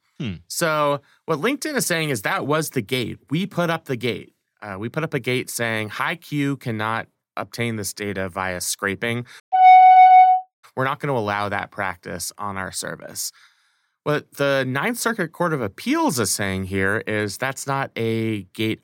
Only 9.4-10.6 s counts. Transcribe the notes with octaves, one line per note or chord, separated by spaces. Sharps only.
F#5